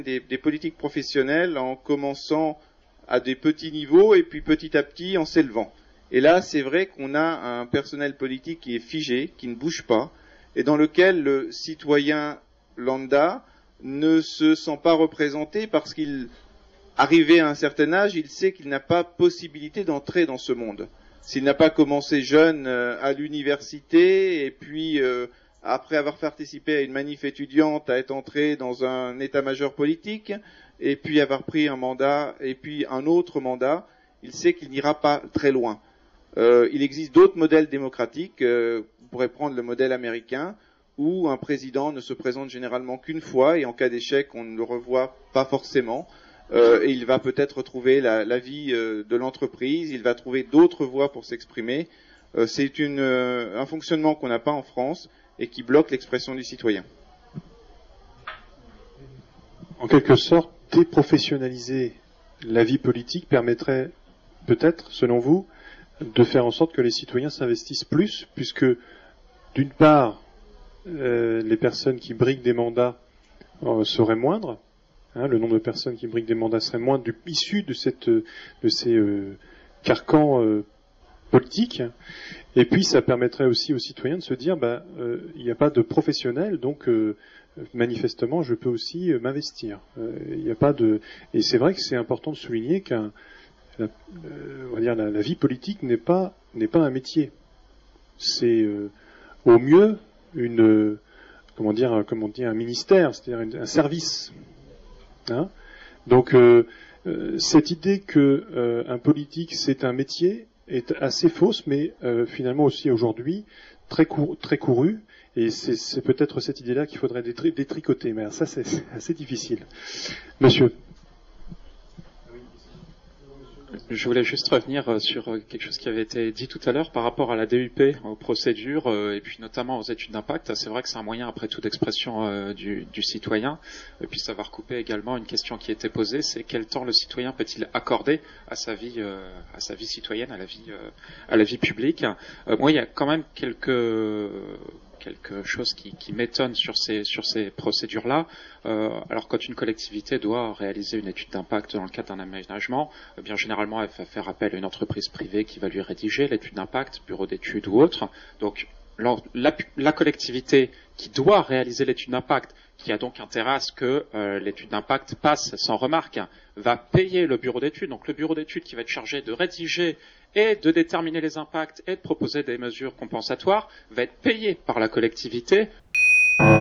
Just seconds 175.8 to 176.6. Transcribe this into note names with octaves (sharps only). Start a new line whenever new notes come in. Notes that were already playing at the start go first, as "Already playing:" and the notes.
D#7
G1 A2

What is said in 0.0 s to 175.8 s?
des, des politiques professionnels en commençant à des petits niveaux et puis petit à petit en s'élevant. Et là, c'est vrai qu'on a un personnel politique qui est figé, qui ne bouge pas, et dans lequel le citoyen lambda ne se sent pas représenté parce qu'il, arrivé à un certain âge, il sait qu'il n'a pas possibilité d'entrer dans ce monde. S'il n'a pas commencé jeune euh, à l'université et puis euh, après avoir participé à une manif étudiante, à être entré dans un état-major politique et puis avoir pris un mandat et puis un autre mandat, il sait qu'il n'ira pas très loin. Euh, il existe d'autres modèles démocratiques. euh, vous pourrez prendre le modèle américain où un président ne se présente généralement qu'une fois et en cas d'échec, on ne le revoit pas forcément. Euh, et il va peut-être trouver la, la vie euh, de l'entreprise, il va trouver d'autres voies pour s'exprimer. Euh, C'est euh, un fonctionnement qu'on n'a pas en France et qui bloque l'expression du citoyen. En quelque sorte, déprofessionnaliser la vie politique permettrait peut-être, selon vous, de faire en sorte que les citoyens s'investissent plus, puisque d'une part, euh, les personnes qui briguent des mandats euh, seraient moindres, hein, le nombre de personnes qui briguent des mandats serait moindre du, issu de de ces euh, carcans politique. Et puis ça permettrait aussi aux citoyens de se dire, bah, il n'y a pas de professionnel, donc manifestement, je peux aussi m'investir. Il n'y a pas de. Et c'est vrai que c'est important de souligner qu'un la, on va dire la, vie politique n'est pas n'est pas un métier. C'est au mieux une comment dire comment dire un ministère, c'est-à-dire un service. Hein? Donc euh, euh, cette idée que euh, un politique c'est un métier est assez fausse, mais finalement aussi aujourd'hui très, cour très courue. Et c'est peut-être cette idée-là qu'il faudrait détricoter. Mais ça, c'est assez difficile. Monsieur. Je voulais juste revenir euh, sur euh, quelque chose qui avait été dit tout à l'heure par rapport à la DUP, aux procédures euh, et puis notamment aux études d'impact. C'est vrai que c'est un moyen après tout d'expression du, du, citoyen. Et puis ça va recouper également une question qui était posée, c'est quel temps le citoyen peut-il accorder à sa vie, à sa vie citoyenne, à la vie, à la vie publique? moi, il y a quand même quelques quelque chose qui, m'étonne sur ces, sur ces procédures-là. Euh, alors quand une collectivité doit réaliser une étude d'impact dans le cadre d'un aménagement, eh bien généralement elle va faire appel à une entreprise privée qui va lui rédiger l'étude d'impact, bureau d'études ou autre. Donc la, collectivité qui doit réaliser l'étude d'impact, qui a donc intérêt à ce que euh, l'étude d'impact passe sans remarque, va payer le bureau d'études. Donc le bureau d'études qui va être chargé de rédiger et de déterminer les impacts et de proposer des mesures compensatoires va être payé par la collectivité